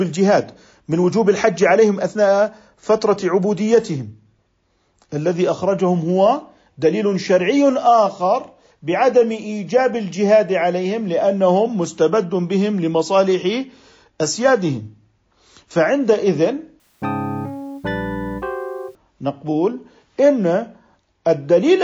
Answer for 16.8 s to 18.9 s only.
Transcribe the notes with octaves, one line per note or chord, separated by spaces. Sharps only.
G#2 C#3 G5 A5 D#6
C#4
A#1 G3 D4 B4 B5 A6
F#4 G4 C5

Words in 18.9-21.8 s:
نقول إن الدليل